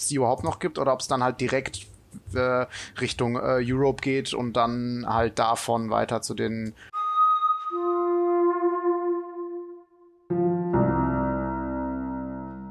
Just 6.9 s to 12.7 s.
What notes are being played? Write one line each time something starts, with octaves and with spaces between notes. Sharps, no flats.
D#6
F4
F3
C2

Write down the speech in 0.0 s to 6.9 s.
es die überhaupt noch gibt oder ob es dann halt direkt äh, Richtung äh, Europe geht und dann halt davon weiter zu den